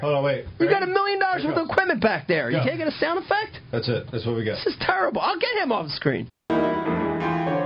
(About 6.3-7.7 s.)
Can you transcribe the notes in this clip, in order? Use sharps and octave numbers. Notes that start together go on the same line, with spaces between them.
E3 G3 A#3 D#4 E4 F#4
E4
A#1 F2 G3 A3
E3 G#3
E3 F4 G5 C6
D3 C5 C#5